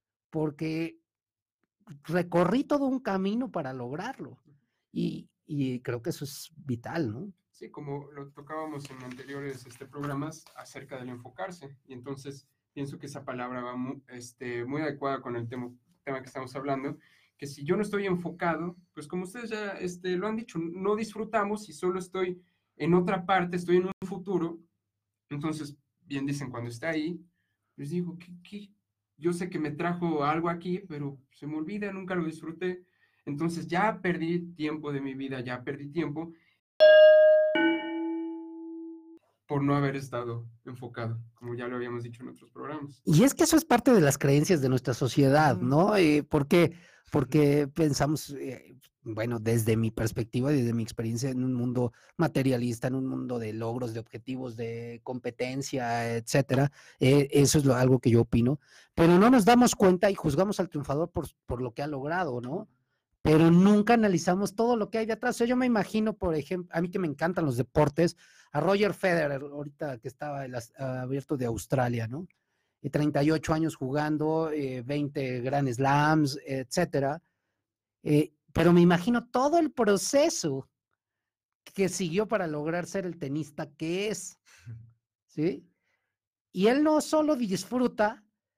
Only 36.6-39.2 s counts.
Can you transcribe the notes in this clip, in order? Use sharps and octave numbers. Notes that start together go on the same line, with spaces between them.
D#5
E4